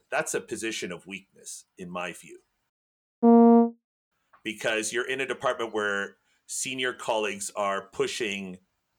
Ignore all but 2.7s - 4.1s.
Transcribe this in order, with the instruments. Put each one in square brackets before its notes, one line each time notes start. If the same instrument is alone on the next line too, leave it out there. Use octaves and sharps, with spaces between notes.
[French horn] A#3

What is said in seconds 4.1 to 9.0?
because you're in a department where senior colleagues are pushing